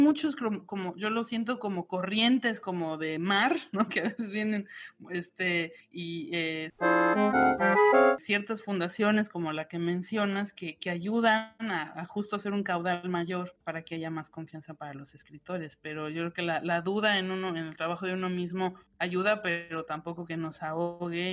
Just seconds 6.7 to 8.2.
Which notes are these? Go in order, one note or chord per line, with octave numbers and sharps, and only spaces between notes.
F3 D4 E4 G#4 A4 C5
G#3 C4
D2 G#2 C4 F5 F#5
F3 G3 G4
G#4 B5
C4 C#4 G#4 C#5 E5 F5